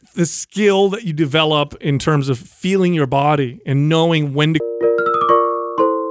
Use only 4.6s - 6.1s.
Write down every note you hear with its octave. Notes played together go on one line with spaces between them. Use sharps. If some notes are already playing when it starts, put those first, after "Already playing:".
Already playing: F4 A#4 D5
F4 A#4 D5
F6
E6
D#6
D6
F4 A#4 D5 C#6
E4 A4 C5 C6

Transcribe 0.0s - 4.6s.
the skill that you develop in terms of feeling your body and knowing when to